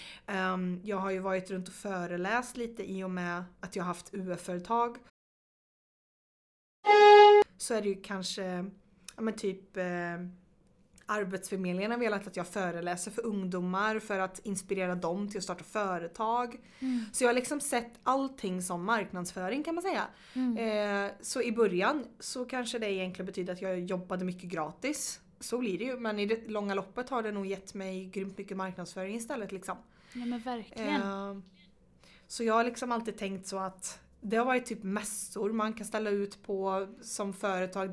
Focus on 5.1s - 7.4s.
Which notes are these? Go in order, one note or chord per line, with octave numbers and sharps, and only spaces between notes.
G#4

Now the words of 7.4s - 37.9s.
Så är det ju kanske, ja men typ eh, Arbetsförmedlingen har velat att jag föreläser för ungdomar för att inspirera dem till att starta företag. Så jag har liksom sett allting som marknadsföring kan man säga. Eh, så i början så kanske det egentligen betyder att jag jobbade mycket gratis. Så blir det ju men i det långa loppet har det nog gett mig grymt mycket marknadsföring istället liksom. Ja men verkligen. Eh, så jag har liksom alltid tänkt så att det har varit typ mässor man kan ställa ut på som företag.